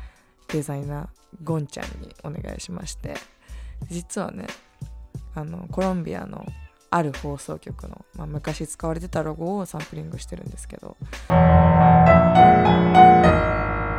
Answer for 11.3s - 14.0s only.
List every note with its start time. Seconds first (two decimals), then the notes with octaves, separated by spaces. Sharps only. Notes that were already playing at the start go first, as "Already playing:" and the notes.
Already playing: F#1 E2 B2 C#5
11.48 F#1
11.77 E2 B2
12.06 A#1 E5
12.35 A#2 G#3 F#5
12.65 A#1 G#5
12.94 A#2 G#3 F#5
13.24 G#1 D#5